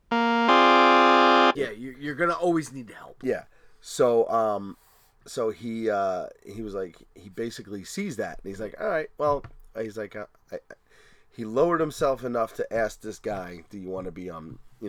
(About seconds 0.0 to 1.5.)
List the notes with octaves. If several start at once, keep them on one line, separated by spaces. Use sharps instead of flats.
A#3
C4 F4 G#4 D5